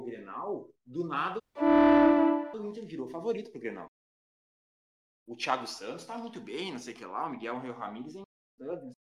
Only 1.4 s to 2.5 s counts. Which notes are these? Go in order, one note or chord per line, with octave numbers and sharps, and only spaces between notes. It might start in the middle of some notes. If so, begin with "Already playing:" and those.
D4 E4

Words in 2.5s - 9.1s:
o Inter virou favorito pro Grenal. O Thiago Santos tá muito bem, não sei o que lá, o Miguel Angel Ramírez é importante.